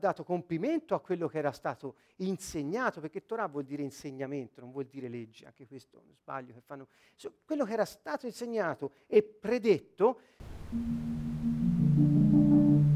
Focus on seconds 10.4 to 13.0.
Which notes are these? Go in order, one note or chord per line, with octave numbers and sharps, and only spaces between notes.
D#2
A#3
D#3
D#3
D#3
A#3
F3
D3
D4
G#3
D4
D4
D3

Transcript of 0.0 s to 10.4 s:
dato compimento a quello che era stato insegnato, perché Torah vuol dire insegnamento, non vuol dire legge, anche questo non sbaglio che fanno. quello che era stato insegnato e predetto